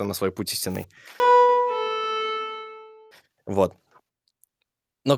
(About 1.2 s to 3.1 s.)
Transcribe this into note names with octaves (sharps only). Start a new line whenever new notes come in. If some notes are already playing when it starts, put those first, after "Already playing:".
Already playing: B4
A4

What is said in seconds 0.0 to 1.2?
на свой путь истинный.